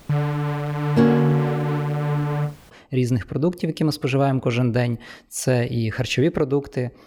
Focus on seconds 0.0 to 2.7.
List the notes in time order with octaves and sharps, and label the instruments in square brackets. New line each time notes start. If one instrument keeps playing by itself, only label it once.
[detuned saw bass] D3
[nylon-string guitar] A#3 C#4 F#4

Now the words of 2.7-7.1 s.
різних продуктів, які ми споживаємо кожен день. Це і харчові продукти,